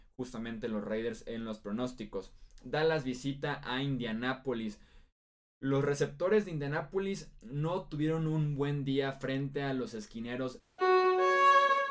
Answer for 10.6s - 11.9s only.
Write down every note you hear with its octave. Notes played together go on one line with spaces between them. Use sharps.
F#4
C#5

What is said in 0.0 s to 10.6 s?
justamente los Raiders en los pronósticos. Dallas visita a Indianapolis. Los receptores de Indianapolis no tuvieron un buen día frente a los esquineros